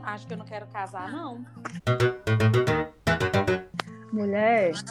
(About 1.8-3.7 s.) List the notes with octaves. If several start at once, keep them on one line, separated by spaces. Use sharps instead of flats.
B2
B2
A2
A2
B2
D#2 D#3
E2 E3
F#2 F#3
G2 G3
F#2 F#3